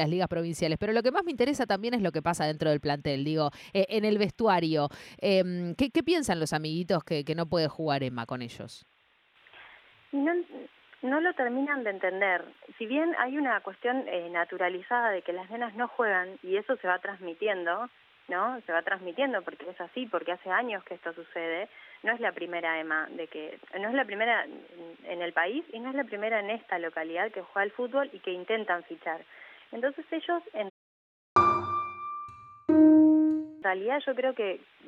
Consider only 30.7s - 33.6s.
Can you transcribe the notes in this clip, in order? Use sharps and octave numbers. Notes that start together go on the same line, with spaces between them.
D6
D#4